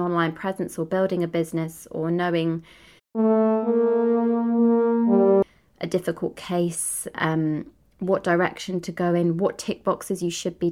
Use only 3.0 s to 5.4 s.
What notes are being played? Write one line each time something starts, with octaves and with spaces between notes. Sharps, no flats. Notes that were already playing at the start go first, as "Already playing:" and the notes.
A3
A#3
A#3
G3